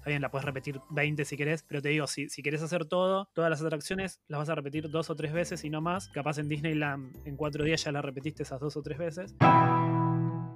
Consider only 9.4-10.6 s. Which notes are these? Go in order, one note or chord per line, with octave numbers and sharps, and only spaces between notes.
B2 E3 B3 E5 G5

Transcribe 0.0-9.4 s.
Está bien, la puedes repetir 20 si querés, pero te digo, si, si querés hacer todas las atracciones las vas a repetir dos o tres veces y no más. Capaz en Disneyland en cuatro días ya las repetiste esas dos o tres veces.